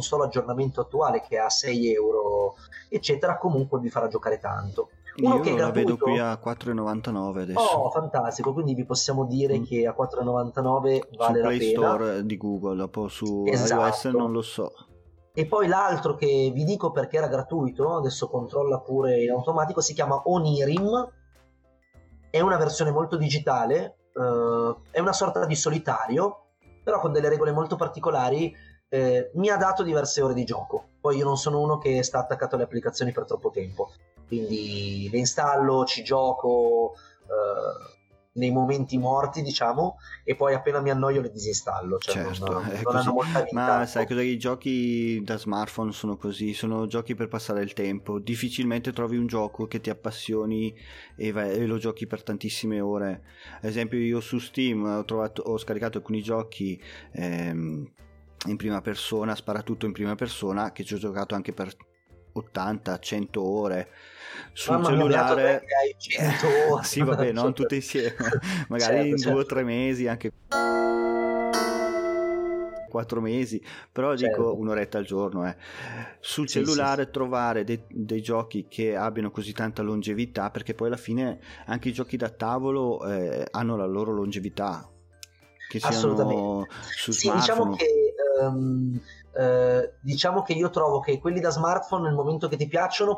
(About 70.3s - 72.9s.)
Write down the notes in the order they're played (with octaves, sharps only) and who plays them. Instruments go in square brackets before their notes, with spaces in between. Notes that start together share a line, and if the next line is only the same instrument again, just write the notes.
[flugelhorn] A#3 [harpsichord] C#4 [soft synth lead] F4 [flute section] E5
[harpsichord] A3 E4 F#4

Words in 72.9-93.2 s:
quattro mesi però certo. dico un'oretta al giorno eh. sul sì, cellulare sì, trovare dei, dei, giochi che abbiano così tanta longevità perché poi alla fine anche i giochi da tavolo eh, hanno la loro longevità. Che siano su sì, diciamo che um, eh, diciamo che io trovo che quelli da smartphone nel momento che ti piacciono